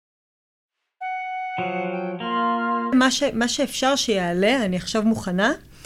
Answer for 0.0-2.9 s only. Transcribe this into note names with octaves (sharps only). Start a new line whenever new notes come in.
F#5
F3 F#3
G5
A#3 F4 F6